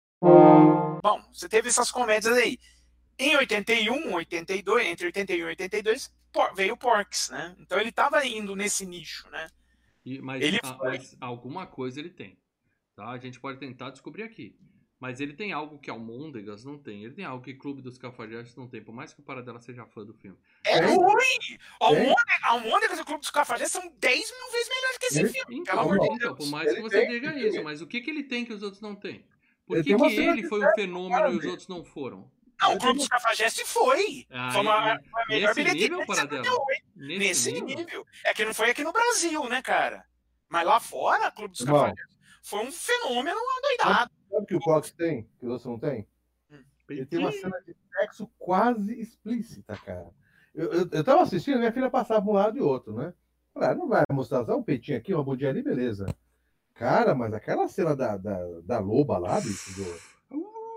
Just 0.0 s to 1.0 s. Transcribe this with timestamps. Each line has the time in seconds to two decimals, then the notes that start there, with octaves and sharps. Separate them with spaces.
0.23 D#3 F3